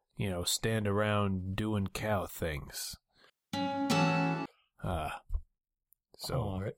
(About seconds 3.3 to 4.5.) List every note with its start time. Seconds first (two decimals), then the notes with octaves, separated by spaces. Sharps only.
3.53 C#4
3.90 E3 C#4 F#4 A4 A5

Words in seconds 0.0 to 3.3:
you know, stand around doing cow things.